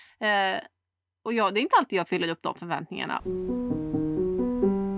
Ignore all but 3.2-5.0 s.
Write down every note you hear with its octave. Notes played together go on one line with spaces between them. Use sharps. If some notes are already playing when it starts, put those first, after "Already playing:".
F#3
B3
D#3
D#3
F#3
B3
G3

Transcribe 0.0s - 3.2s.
Eh, och jag, det är inte alltid jag fyller upp de förväntningarna.